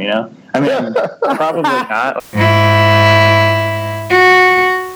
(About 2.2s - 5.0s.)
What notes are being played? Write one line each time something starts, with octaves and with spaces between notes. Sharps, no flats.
G#2 E4
F#4